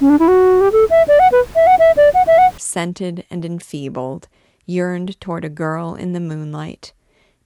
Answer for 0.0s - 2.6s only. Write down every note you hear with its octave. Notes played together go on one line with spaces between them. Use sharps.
C#4
D4
E4
F#4
G4
A4
E5
D5
F#5
B4
E5
F#5
E5
D5
F#5
E5
F#5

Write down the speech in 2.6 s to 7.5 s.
scented and enfeebled, yearned toward a girl in the moonlight,